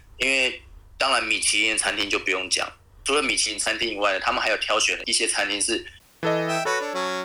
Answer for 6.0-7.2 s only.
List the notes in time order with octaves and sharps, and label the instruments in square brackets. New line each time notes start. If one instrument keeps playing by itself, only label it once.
[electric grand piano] E3 A4 D#5
[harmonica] E5 G5
[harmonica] F#4 B4 [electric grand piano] A4 C#5
[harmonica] D4
F#3 C#4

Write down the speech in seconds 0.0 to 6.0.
因为。当然，米其林餐厅就不用讲。除了米其林餐厅以外呢，他们还有挑选了一些餐厅，是